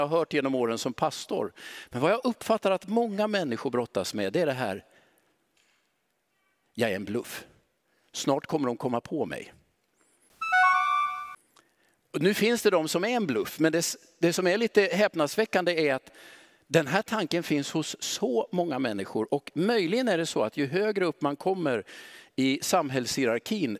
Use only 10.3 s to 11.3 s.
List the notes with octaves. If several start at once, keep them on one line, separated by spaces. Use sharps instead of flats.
E6
F#5
C#6
D6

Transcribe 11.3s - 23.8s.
Nu finns det de som är en bluff, men det, det som är lite häpnadsväckande är att den här tanken finns hos så många människor och möjligen är det så att ju högre upp man kommer i samhällshierarkin,